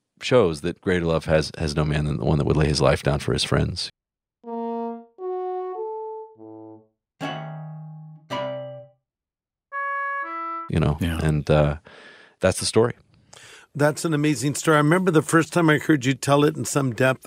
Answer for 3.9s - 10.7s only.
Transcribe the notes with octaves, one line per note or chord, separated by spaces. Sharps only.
A#3
F#4
A4
A2
D#3 C#4 E5 F#5
C3 D5 E5 B5
C#5
E4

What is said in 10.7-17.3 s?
You know, Yeah. and uh, that's the story. That's an amazing story. I remember the first time I heard you tell it in some depth.